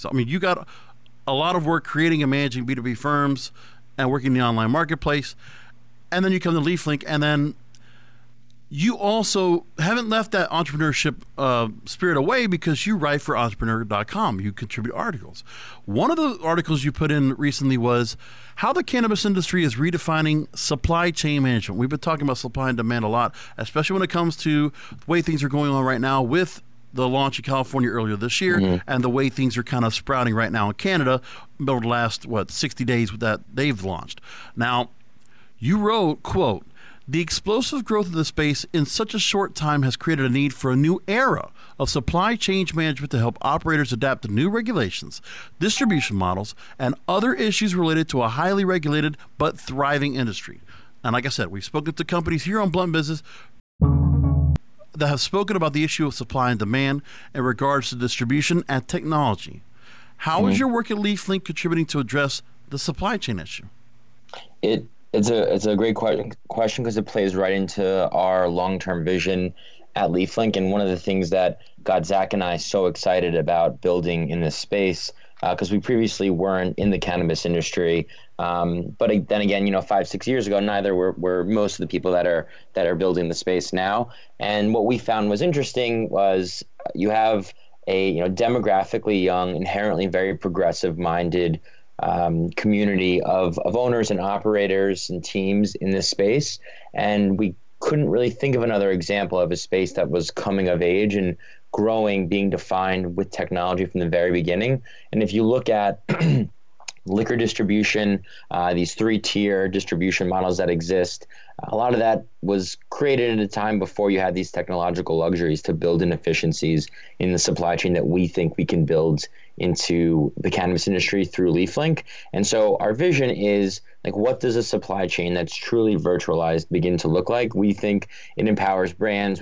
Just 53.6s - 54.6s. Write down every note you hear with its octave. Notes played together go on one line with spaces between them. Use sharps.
D#2 C#3 G#3
A#3
F3
A#3
D#2 C#3 C#4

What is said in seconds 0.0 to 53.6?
So I mean, you got a lot of work creating and managing B2B firms and working in the online marketplace. And then you come to LeafLink and then you also haven't left that entrepreneurship uh, spirit away because you write for entrepreneur.com. You contribute articles. One of the articles you put in recently was how the cannabis industry is redefining supply chain management. We've been talking about supply and demand a lot, especially when it comes to the way things are going on right now with the launch in California earlier this year mm-hmm. and the way things are kind of sprouting right now in Canada over the last, what, 60 days that they've launched. Now, you wrote, quote, the explosive growth of the space in such a short time has created a need for a new era of supply chain management to help operators adapt to new regulations, distribution models, and other issues related to a highly regulated but thriving industry. And like I said, we've spoken to companies here on Blunt Business